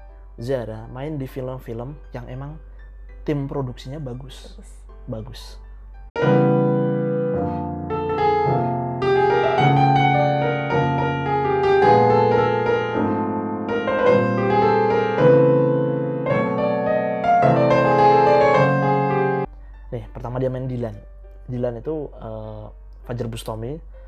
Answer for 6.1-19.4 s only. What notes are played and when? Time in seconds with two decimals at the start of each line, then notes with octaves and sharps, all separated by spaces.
6.16 A#4
6.22 C#3 E3 G3 B3 B4
7.34 F2 D3 F3 A#3
7.90 A4
8.09 A4
8.18 G#4
8.46 C3 F3 A#3
9.02 G4
9.16 G#4
9.30 A#4
9.43 E5
9.58 C#3 F3 A3 F#5
9.76 G5
9.96 F#5
10.14 D5
10.42 A#4
10.70 F2 C#3 F3 A#3 A#4
10.98 A#4
11.26 G#4
11.44 G4
11.63 G4
11.81 A#2 F3 G#3 B3 G#4
12.10 A4
12.31 A#4
12.38 A4
12.66 A#4
12.94 G#2 F3 A3 C4
13.69 A#4
13.87 C5
13.99 B4
14.06 A#2 G3 C4 C5
14.38 G4
14.50 G#4
14.62 A4
14.90 A#4
15.18 C#3 E3 A3 C4 B4
16.26 C5
16.30 B2 F#3 A3 C4 C#5
16.58 D5
16.86 D#5
17.24 F5
17.42 C3 E3 A3 C4 E5
17.56 D5
17.70 C5
17.84 G#4
17.98 G#4
18.12 A4
18.26 D5
18.40 C#5
18.54 C#3 F#3 A#3 C5
18.82 G#4
19.10 G4